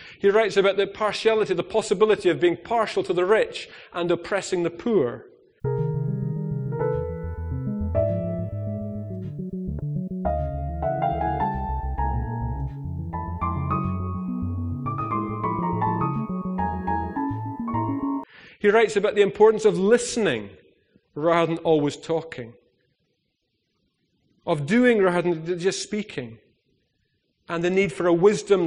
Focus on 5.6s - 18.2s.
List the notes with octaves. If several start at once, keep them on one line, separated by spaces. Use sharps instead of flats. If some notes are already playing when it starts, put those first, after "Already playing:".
C3 G#4 A#4
D#3
C3
G3
D#3
G3
C3
D#3
A#4
C3 A4 B4
E2
E3
E2
E2
C3
G#3
E2
G#2 D5 E5
F3
G#2
G#2
G#2
G#3
G#2
G#2
F#3
D3
F#3
F#3
D2
D3
F#3
F#3
D2 D#5 F5
C#3
D2
E3
C#3 E5 F#5
E3 F5 G5
D2
F#5 G#5
C#3
G3 G5 A5
C2
C2
C2
C2 G#5 A#5
A#2
A#2
C2
C#3
C#3
F2
E3
F2 A5 B5
F2
F2 C6 D6
C#3
F#3 C#6 D#6
F#2
F#3
F#3
B3
F#2
B3
C#3
A2 D6
A2 D#6
G#3 C6 D6
A2
F3 B5 C#6
F3 A#5 C6
A2
A5 B5
F3
C#3 C#6 D#6
A3
F#3
F#3
E2 G#5 A#5
F#3
E2 G#5 A#5
F#3
C#4 A5 B5
A2
C#4
A#3
C#6
A2 A#5 C6
C#4
C#4